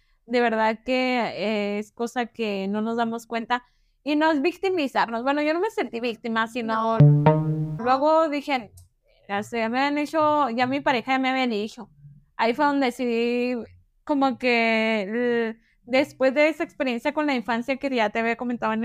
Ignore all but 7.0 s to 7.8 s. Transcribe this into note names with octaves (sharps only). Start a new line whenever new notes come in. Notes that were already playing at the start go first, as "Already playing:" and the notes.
Already playing: D3
D#3